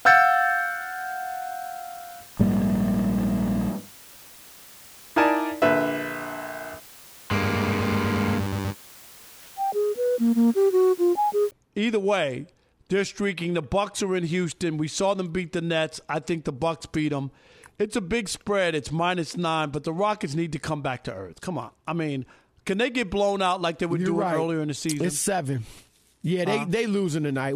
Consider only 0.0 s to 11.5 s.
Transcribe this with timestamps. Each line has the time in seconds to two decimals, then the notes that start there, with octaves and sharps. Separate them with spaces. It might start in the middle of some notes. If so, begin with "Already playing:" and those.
0.05 F5 F#5 E6 G6 A6 C#7
2.39 A#1 G#2 G3 A#3
5.16 D#4 E4 A#4 D5 G#5 A5
5.62 A#1 D3 B4 E5
7.31 G2 G#3 A#3
9.58 G5
9.74 G#4
9.97 B4
10.19 A#3
10.35 A#3
10.55 G4
10.72 F#4
10.99 F4
11.17 G#5
11.33 G#4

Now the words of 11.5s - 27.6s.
Either way, they're streaking. The Bucks are in Houston. We saw them beat the Nets. I think the Bucks beat them. It's a big spread. It's minus nine, but the Rockets need to come back to earth. Come on. I mean, can they get blown out like they were You're doing right. earlier in the season? It's seven. Yeah, they Huh? they losing tonight.